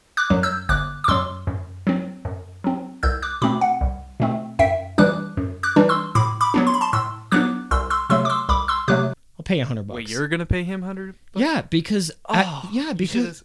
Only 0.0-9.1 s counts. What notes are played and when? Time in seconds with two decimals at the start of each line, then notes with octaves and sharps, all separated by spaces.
0.17 D6 F#6
0.30 F#2 F#3
0.43 E6 G6
0.69 G1 D6 F#6
1.04 D6
1.08 F#2 F#3 C6 E6
1.47 F#2
1.87 F#3 C4
2.25 F#2
2.64 F#3 C4
3.03 C2 E6 G6
3.22 D6 F#6
3.42 B2 A3 C4 B5 D6
3.61 F#5
3.81 C2
4.20 B2 A3 C4
4.59 F#2 E5 G5
4.98 E3 G3 D4 D6 F#6
5.37 F#2
5.63 D6 F#6
5.76 E3 G3 D4
5.89 C6 E6
6.15 A2 B5 D6
6.41 B5 D6
6.54 F#3 B3 D4
6.67 C6
6.74 B5
6.81 A5 C6
6.93 A2 C6 E6
7.32 F#3 B3 D4 D6 F#6
7.71 C2 C6 E6
7.90 C6 E6
8.10 C3 F#3 A3 C6 E6
8.25 D6
8.30 C6 E6
8.49 C2 B5 D6
8.68 C6 E6
8.88 C3 F#3 A3 D6 F#6